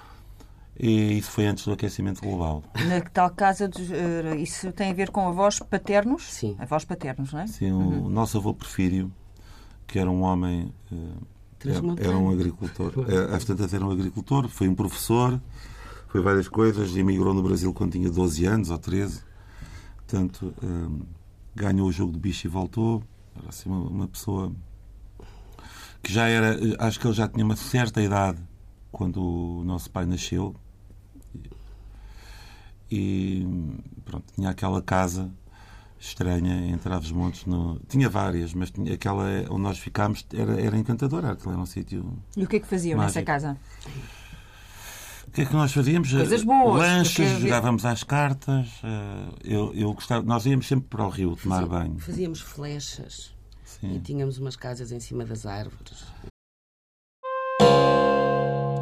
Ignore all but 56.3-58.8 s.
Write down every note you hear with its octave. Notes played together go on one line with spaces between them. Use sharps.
C5
C#2 C#3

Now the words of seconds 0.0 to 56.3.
E isso foi antes do aquecimento global. Na tal casa, de, uh, isso tem a ver com avós paternos? Sim. Avós paternos, não é? Sim, uhum. o nosso avô Porfírio, que era um homem... Uh, era, era, um agricultor. Às tantas era um agricultor, foi um professor, foi várias coisas, emigrou no Brasil quando tinha 12 anos ou 13 Portanto, um, ganhou o jogo de bicho e voltou. Era assim uma, uma, pessoa que já era. Acho que ele já tinha uma certa idade quando o nosso pai nasceu. E pronto, tinha aquela casa estranha em Trás-os-Montes. No... Tinha várias, mas tinha aquela onde nós ficámos era, era encantadora. Aquilo era um sítio. E o que é que faziam mágico. nessa casa? O que é que nós fazíamos? Coisas boas. Lanches, jogávamos às cartas. Eh, eu, eu gostava, nós íamos sempre para o rio tomar Fazia, banho. Fazíamos flechas. Sim. E tínhamos umas casas em cima das árvores.